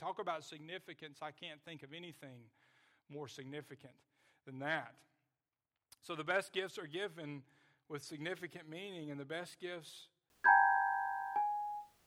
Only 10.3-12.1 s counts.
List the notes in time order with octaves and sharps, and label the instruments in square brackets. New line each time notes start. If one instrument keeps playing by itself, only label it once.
[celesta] G5 G#5 A#5 B5 G6 G#6
G#5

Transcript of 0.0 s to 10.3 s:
Talk about significance. I can't think of anything more significant than that. So the best gifts are given with significant meaning, and the best gifts